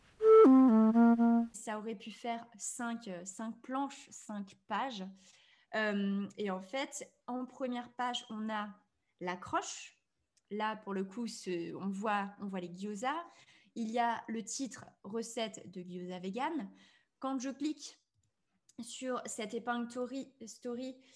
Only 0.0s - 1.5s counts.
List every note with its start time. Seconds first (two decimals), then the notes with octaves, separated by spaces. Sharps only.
0.21 A4
0.45 C4
0.69 A3
0.93 A#3
1.17 A#3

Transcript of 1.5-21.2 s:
ça aurait pu faire cinq, planches, cinq pages. et en fait, en première page, on a l'accroche. Là, pour le coup, on, voit, les gyoza. Il y a le titre recette de gyoza vegan. Quand je clique sur cette épingle story,